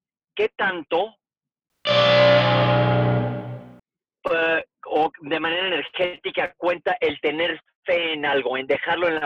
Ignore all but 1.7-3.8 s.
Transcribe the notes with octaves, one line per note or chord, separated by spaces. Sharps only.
B1 D5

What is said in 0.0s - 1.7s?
¿Qué tanto